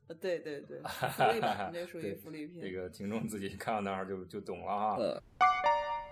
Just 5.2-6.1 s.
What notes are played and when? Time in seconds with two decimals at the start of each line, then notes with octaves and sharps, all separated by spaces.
5.41 F#5 D6 C7
5.64 D5 A#5